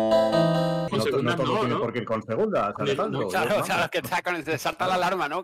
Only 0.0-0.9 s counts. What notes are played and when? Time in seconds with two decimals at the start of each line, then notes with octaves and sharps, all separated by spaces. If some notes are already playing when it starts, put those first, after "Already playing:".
Already playing: A2
0.11 C4 E4
0.32 E3 D#4
0.55 C4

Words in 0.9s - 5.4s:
Con no, no todo no, tiene por qué ir con segundas, Con- Alejandro. Claro, que está con, se salta la alarma, ¿no?